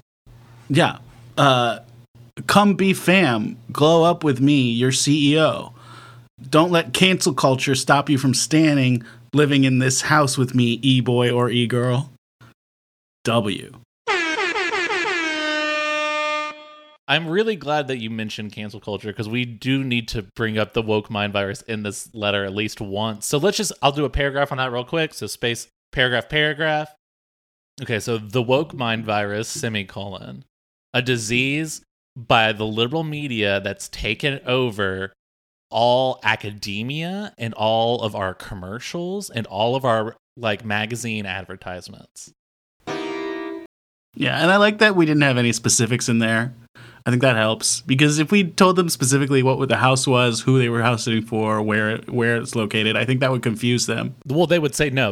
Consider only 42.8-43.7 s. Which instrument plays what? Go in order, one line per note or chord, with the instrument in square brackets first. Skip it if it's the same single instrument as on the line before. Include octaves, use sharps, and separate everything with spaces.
[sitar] A#3 B3 D#4 [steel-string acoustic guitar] E4 [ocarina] G4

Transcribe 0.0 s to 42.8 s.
Yeah. Uh, come be fam. Glow up with me, your CEO. Don't let cancel culture stop you from standing, living in this house with me, e boy or e girl. W. I'm really glad that you mentioned cancel culture because we do need to bring up the woke mind virus in this letter at least once. So let's just, I'll do a paragraph on that real quick. So space, paragraph, paragraph. Okay, so the woke mind virus, semicolon, a disease by the liberal media that's taken over all academia and all of our commercials and all of our like magazine advertisements.